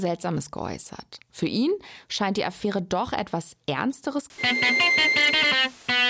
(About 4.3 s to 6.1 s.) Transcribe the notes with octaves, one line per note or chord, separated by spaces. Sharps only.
B3 C7
B3
F4
D#4
D4
D#4
D4
C4
B3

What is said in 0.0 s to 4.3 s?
Seltsames geäußert. Für ihn scheint die Affäre doch etwas Ernsteres